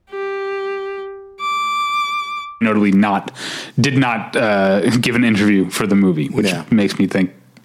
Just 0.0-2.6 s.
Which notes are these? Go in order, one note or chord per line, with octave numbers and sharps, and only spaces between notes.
G4
D6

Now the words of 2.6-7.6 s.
notably not did not uh, give an interview for the movie, which Yeah. makes me think